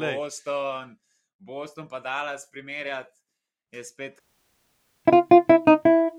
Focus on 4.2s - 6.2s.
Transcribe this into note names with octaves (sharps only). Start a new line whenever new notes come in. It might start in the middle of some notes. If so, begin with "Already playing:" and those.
E4
F4
F4
E4
D#4
E4